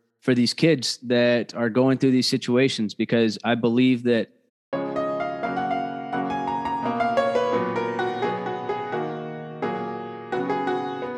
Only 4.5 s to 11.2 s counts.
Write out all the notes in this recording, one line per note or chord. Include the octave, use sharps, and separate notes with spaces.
C#3 F3 G#3 C#5
D#5
F5
C#3 F#3 A#3 F5
F#5
F5
C#3 F#3 A#3 F#5
G#5
A#5
A#5
B2 A#3
F5
C#5
B4
A#2 F#3 B3
A#4
F#4
B2 F#3 B3 G#4
F#4
G#4
D#3 A#3 F#4
A#2 F#3 A#3 G#4
C#3 F#3 B3 F#4
G#4
F#4
B3